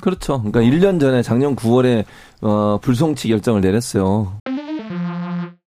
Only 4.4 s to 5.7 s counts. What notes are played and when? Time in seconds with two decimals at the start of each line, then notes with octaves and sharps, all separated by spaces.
4.46 C4
4.57 D4
4.68 D#4
4.79 A3
4.90 F3